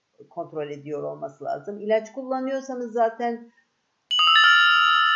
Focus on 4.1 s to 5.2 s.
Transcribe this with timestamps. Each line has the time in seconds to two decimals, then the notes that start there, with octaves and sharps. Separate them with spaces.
4.11 F#7
4.19 D#6
4.27 E6
4.36 A6
4.44 F6